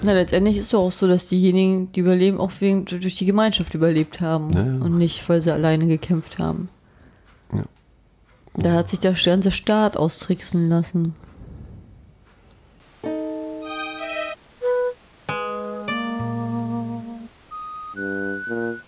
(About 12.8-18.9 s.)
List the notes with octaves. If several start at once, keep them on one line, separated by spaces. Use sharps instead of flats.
D#4 A4
G5 D#6
D#5 E5
B4
G#3 B4
A#3 D5
A#2
D#6
G2 F#6
A#2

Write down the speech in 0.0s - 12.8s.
na letztendlich ist es doch auch so, dass diejenigen, die überleben, auch wegen, durch die Gemeinschaft überlebt haben Ja, ja. und nicht, weil sie alleine gekämpft haben. Ja. Da hat sich der ganze Staat austricksen lassen.